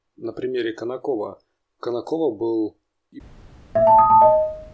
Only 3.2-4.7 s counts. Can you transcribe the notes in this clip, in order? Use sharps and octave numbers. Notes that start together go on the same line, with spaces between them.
E5
A5
D#6
A5
D#5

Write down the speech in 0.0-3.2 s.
На примере Конакова. Конакова был и